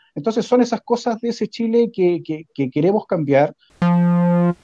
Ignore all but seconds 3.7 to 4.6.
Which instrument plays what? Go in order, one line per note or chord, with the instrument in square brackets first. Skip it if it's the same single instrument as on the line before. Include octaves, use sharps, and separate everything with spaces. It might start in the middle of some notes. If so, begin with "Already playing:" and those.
[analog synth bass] F3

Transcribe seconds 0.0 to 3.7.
Entonces son esas cosas de ese Chile que, queremos cambiar.